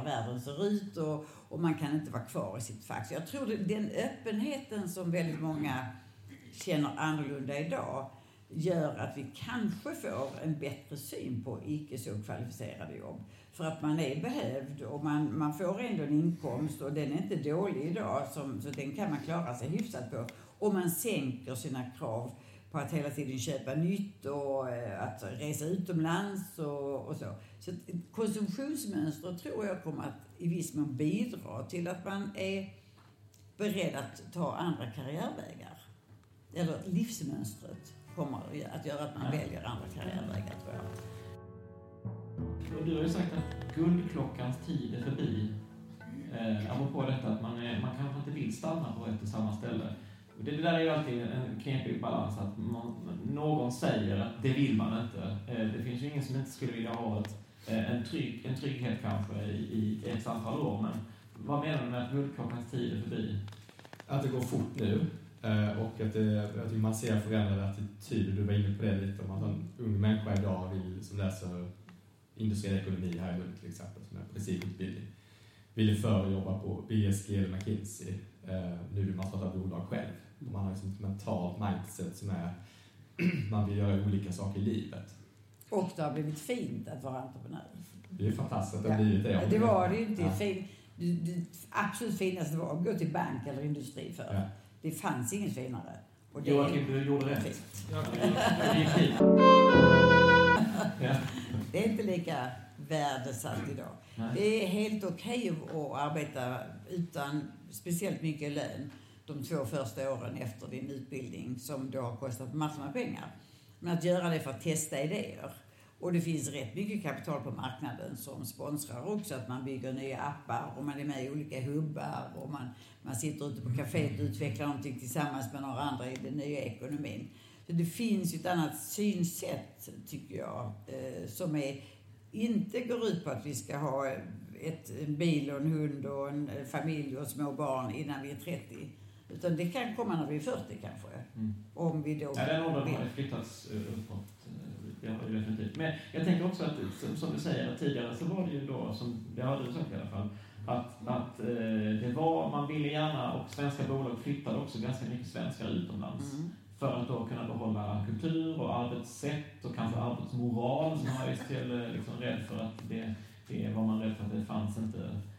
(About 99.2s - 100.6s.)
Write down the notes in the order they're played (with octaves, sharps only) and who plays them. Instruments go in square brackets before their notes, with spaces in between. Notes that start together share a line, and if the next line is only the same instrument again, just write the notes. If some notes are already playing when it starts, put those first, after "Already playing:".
Already playing: [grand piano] C#3 F#3 A3 D4
[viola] C5
[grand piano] F2 C3 E3 G#3 C4 [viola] B4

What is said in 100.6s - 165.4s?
det är inte lika värdesatt idag. Nej. Det är helt okej att arbeta utan speciellt mycket lön de två första åren efter din utbildning som då har kostat massor med pengar. Men att göra det för att testa idéer. Och det finns rätt mycket kapital på marknaden som sponsrar också att man bygger nya appar och man är med i olika hubbar och man, man sitter ute på kaféet och utvecklar någonting tillsammans med några andra i den nya ekonomin. Så det finns ju ett annat synsätt, tycker jag, eh, som är, inte går ut på att vi ska ha ett, en bil och en hund och en eh, familj och små barn innan vi är 30. Utan det kan komma när vi är 40 kanske. Mm. Om vi då Ja, den åldern har flyttats eh, uppåt. Eh, ju definitivt. Men jag tänker också att, som- som du säger tidigare, så var det ju då, som det har du sagt i alla fall, att, att eh, det var, man ville gärna, och svenska bolag flyttade också ganska mycket svenskar utomlands. Mm. För att då kunna behålla kultur och arbetssätt och kanske arbetsmoral som man visst är liksom rädd för att det, det var man rädd för att det fanns inte.